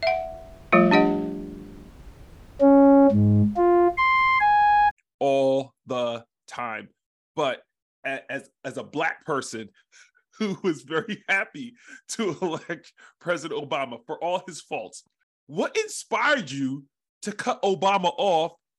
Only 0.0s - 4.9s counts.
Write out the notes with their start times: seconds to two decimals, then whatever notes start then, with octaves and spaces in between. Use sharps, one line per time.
0.03 E5 F#5
0.72 F3 G3 A3 F4
0.91 D4 G4 D#5 F#5
2.61 C#4
3.12 G#2
3.56 F4
3.98 C6
4.41 G#5